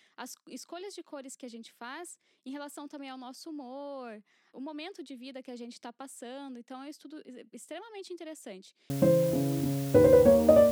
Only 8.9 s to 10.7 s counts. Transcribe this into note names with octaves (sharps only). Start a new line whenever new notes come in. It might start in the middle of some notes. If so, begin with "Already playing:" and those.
Already playing: C#3
E3 C5
C#3
C#3
D#2 B4
C5
B4
A#3 C#5
D#5
D5